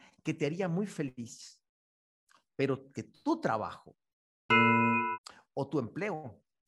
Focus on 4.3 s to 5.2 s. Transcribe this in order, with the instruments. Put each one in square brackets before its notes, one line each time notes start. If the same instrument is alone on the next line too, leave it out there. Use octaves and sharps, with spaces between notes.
[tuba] A#2 [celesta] A4 E6 C7 [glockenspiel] B5 F#6 E7 [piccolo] D#7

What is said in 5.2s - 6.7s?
o tu empleo